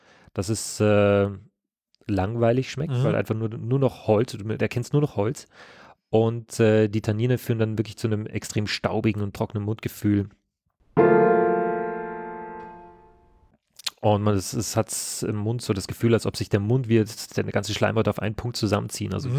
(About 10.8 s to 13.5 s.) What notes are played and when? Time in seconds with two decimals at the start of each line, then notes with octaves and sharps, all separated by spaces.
10.97 F3 F#3 A3 A#3 F4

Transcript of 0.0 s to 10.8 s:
dass es äh, langweilig schmeckt, Mhm. weil einfach nur, nur noch Holz, du erkennst nur noch Holz. Und äh, die Tannine führen dann wirklich zu einem extrem staubigen und trockenen Mundgefühl.